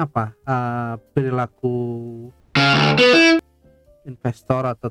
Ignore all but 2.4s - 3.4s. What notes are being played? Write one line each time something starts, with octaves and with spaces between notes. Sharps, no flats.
C#3
D2
B3
E4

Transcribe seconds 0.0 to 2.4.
apa? Eh, perilaku